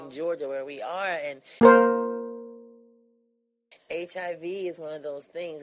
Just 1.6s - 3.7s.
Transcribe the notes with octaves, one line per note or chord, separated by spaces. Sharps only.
A#3 A#4 C5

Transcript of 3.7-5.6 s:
HIV is one of those things.